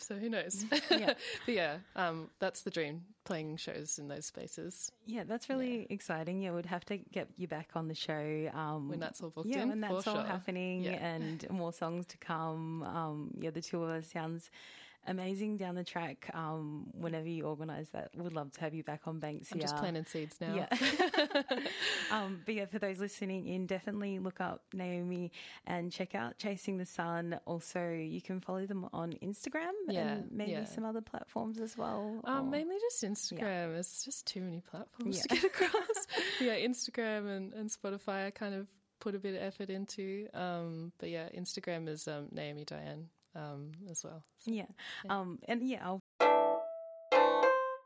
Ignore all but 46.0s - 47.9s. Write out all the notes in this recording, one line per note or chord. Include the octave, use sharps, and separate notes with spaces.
E3 A3 D4 E5
E3 A3 D4 C5
C5